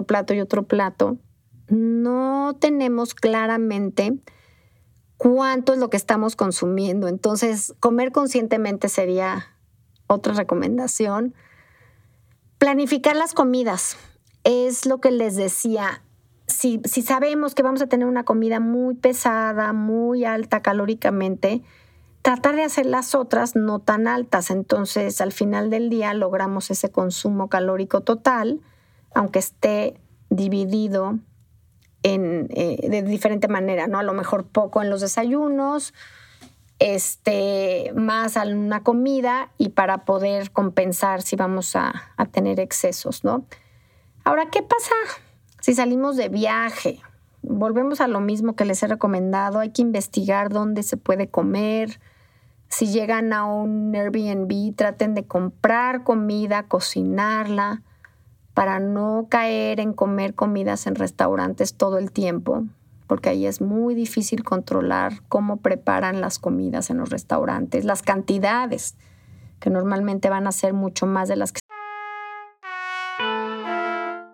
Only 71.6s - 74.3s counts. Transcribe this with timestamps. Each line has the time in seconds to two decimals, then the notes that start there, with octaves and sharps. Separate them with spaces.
71.71 G#4
72.64 F#4
73.20 A3 A4 B4
73.65 E4 F4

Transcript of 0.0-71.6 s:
plato y otro plato, no tenemos claramente cuánto es lo que estamos consumiendo. Entonces, comer conscientemente sería otra recomendación. Planificar las comidas es lo que les decía. Si, si, sabemos que vamos a tener una comida muy pesada, muy alta calóricamente, tratar de hacer las otras no tan altas. Entonces, al final del día logramos ese consumo calórico total, aunque esté dividido en, eh, de diferente manera, ¿no? A lo mejor poco en los desayunos, este, más a una comida y para poder compensar si vamos a, a tener excesos, ¿no? Ahora, ¿qué pasa si salimos de viaje? Volvemos a lo mismo que les he recomendado, hay que investigar dónde se puede comer. Si llegan a un Airbnb, traten de comprar comida, cocinarla para no caer en comer comidas en restaurantes todo el tiempo, porque ahí es muy difícil controlar cómo preparan las comidas en los restaurantes, las cantidades, que normalmente van a ser mucho más de las que